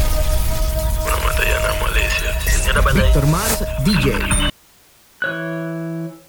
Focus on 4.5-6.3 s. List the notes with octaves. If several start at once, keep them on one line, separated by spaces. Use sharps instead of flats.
E3 C#5 F#6